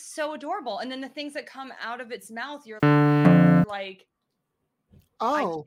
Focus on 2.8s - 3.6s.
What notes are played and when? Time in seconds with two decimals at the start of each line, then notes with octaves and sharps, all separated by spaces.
2.83 D3
3.25 F2